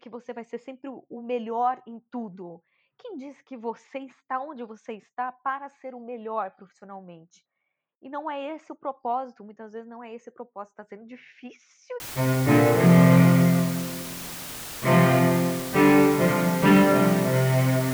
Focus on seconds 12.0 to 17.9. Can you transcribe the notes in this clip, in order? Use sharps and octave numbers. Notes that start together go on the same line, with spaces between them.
C3
A#2 D3
C3 F3
C3 F3
D3 G3
C3 F3
D3 G3
C3 F3
C3